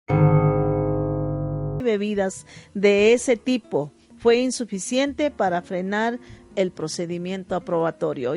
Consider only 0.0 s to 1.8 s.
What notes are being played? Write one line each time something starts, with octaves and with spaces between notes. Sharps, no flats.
G#1 D3 C#7